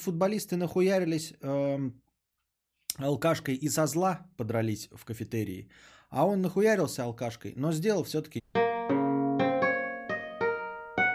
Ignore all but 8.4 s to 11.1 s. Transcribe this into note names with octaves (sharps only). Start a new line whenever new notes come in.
A#3
C#3
C4
C#5
D#5
A#4
F#5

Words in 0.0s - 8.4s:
футболисты нахуярились э, алкашкой и со зла подрались в кафетерии, а он нахуярился алкашкой, но сделал все-таки